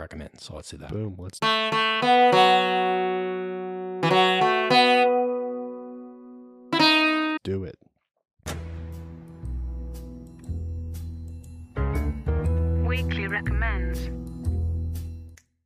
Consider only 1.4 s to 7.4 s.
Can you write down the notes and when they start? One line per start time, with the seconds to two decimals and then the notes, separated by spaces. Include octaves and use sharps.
1.42 A3
1.72 A3
2.02 B3
2.32 F#3
4.03 E3
4.11 F#3
4.41 A3
4.70 B3
6.73 E4
6.79 D#4